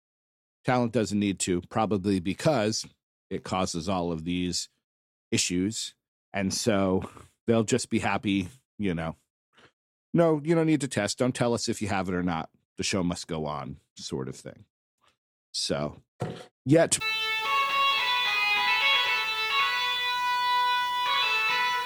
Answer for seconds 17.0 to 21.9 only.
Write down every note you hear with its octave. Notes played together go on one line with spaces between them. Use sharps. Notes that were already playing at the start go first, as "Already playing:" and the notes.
Already playing: A4
C#5
C#5
A4
B4
G#4
B4
A4
C#5
B4
A4
C#5
B4
C#5
B4
A4
B4